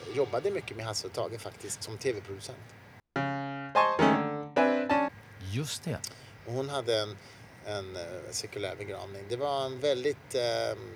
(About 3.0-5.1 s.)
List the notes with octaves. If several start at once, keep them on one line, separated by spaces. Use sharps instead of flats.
C#3
C5 D#5 G#5 A5 C6 C#6
D#3 G#3 A3 C#4
D3
C4 D4 B4 E5 G#5
C#4 D4 A5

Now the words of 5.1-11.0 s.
Just det. Och hon hade en, en eh, sekulär begravning. Det var en väldigt eh,